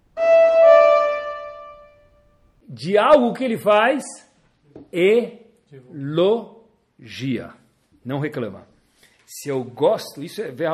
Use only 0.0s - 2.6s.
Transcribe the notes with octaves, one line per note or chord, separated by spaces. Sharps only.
E5
D5